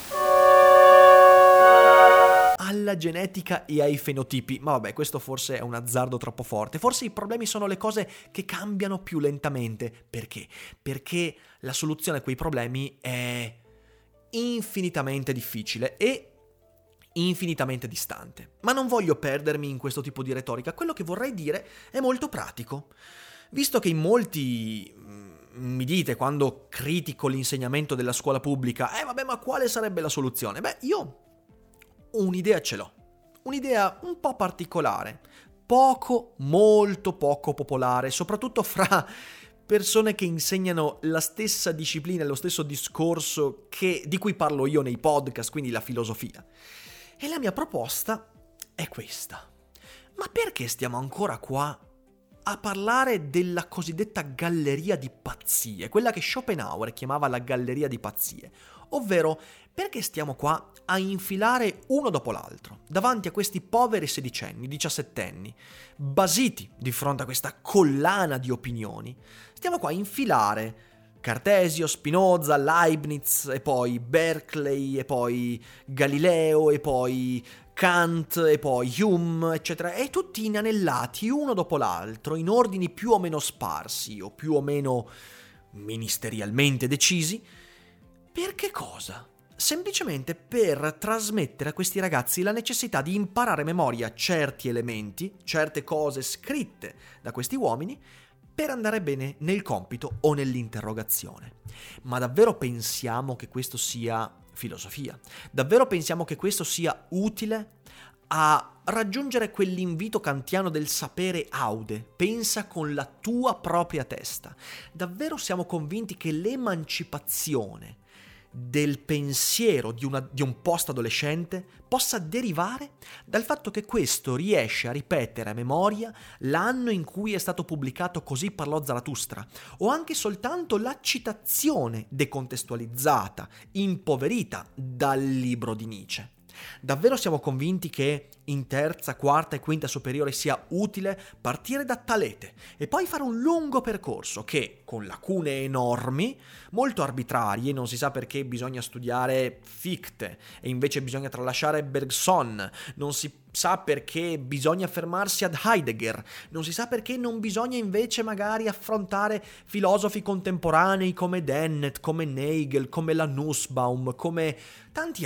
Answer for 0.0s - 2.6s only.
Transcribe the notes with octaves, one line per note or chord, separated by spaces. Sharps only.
F#4 C#5 D5
A#4 D#5 F#5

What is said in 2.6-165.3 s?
alla genetica e ai fenotipi, ma vabbè, questo forse è un azzardo troppo forte. Forse i problemi sono le cose che cambiano più lentamente. Perché? Perché la soluzione a quei problemi è infinitamente difficile e infinitamente distante. Ma non voglio perdermi in questo tipo di retorica, quello che vorrei dire è molto pratico. Visto che in molti mm, mi dite quando critico l'insegnamento della scuola pubblica, eh vabbè ma quale sarebbe la soluzione? Beh, io un'idea ce l'ho, un'idea un po' particolare, poco, molto poco popolare, soprattutto fra persone che insegnano la stessa disciplina, lo stesso discorso che, di cui parlo io nei podcast, quindi la filosofia. E la mia proposta è questa. Ma perché stiamo ancora qua a parlare della cosiddetta galleria di pazzie, quella che Schopenhauer chiamava la galleria di pazzie, ovvero perché stiamo qua a infilare uno dopo l'altro davanti a questi poveri sedicenni, diciassettenni, basiti di fronte a questa collana di opinioni, stiamo qua a infilare Cartesio, Spinoza, Leibniz e poi Berkeley e poi Galileo e poi Kant e poi Hume, eccetera, e tutti inanellati uno dopo l'altro in ordini più o meno sparsi o più o meno ministerialmente decisi. Per che cosa? Semplicemente per trasmettere a questi ragazzi la necessità di imparare a memoria certi elementi, certe cose scritte da questi uomini, per andare bene nel compito o nell'interrogazione. Ma davvero pensiamo che questo sia filosofia. Davvero pensiamo che questo sia utile a raggiungere quell'invito kantiano del sapere aude, pensa con la tua propria testa. Davvero siamo convinti che l'emancipazione del pensiero di, una, di un post-adolescente possa derivare dal fatto che questo riesce a ripetere a memoria l'anno in cui è stato pubblicato Così parlò Zarathustra, o anche soltanto la citazione decontestualizzata, impoverita dal libro di Nietzsche. Davvero siamo convinti che in terza, quarta e quinta superiore sia utile partire da Talete e poi fare un lungo percorso che, con lacune enormi, molto arbitrarie, non si sa perché bisogna studiare Fichte e invece bisogna tralasciare Bergson, non si sa perché bisogna fermarsi ad Heidegger, non si sa perché non bisogna invece magari affrontare filosofi contemporanei come Dennett, come Nagel, come la Nussbaum, come tanti